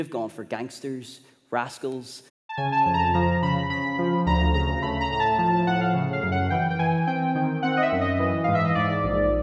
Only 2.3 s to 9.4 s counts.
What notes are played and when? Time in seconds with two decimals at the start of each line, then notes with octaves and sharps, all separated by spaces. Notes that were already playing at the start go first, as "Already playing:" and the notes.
2.49 A5
2.57 C#3 G#5
2.72 A5
2.86 F2 A5
2.94 A#5
2.99 A5
3.14 F3 A#5
3.42 C#3 B5
3.70 C#3 B5
3.98 F3
4.26 D2 A#5
4.54 C#3 A#5
4.82 A3 B5
5.00 A#5
5.11 A2 A#5
5.20 A5
5.38 F3 A5
5.53 A5
5.67 A2 F#5
5.81 F5
5.94 C#3
6.13 F5
6.23 F#2
6.32 F#5
6.50 E3 G5
6.70 G5
6.79 E3 G#5
7.07 C4 G5
7.35 D#3
7.63 C4 F#5
7.77 D#5
7.82 E5
7.92 F#2
8.01 D#5
8.19 E3
8.44 G#2 F5
8.55 E5
8.65 D#5
8.75 G#2 D5
9.03 A#1